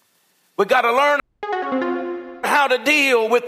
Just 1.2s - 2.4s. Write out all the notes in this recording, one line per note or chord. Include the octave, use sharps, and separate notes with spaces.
G#4
F#4
C#4
C4
F4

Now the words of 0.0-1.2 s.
We got to learn